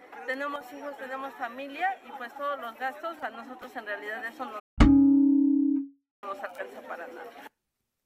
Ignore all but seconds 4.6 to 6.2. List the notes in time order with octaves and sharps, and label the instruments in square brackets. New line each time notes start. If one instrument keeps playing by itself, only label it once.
[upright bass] C#4 D#4